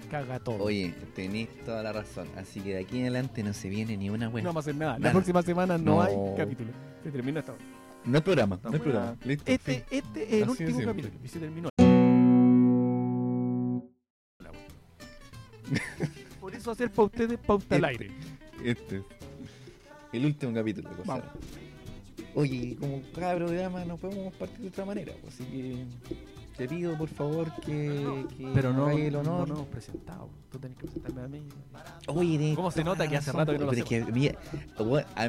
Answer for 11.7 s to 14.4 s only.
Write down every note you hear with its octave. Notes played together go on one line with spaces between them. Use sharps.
B2 F#3 B3